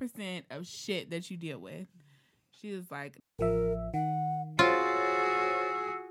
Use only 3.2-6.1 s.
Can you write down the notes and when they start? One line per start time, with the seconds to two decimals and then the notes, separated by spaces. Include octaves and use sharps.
3.39 A1 F3 A#4 E5
3.94 D#3 F#5
4.59 F4 F#4 G#4 C5 C#5 E6 A6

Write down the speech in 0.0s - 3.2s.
percent of shit that you deal with, she was like,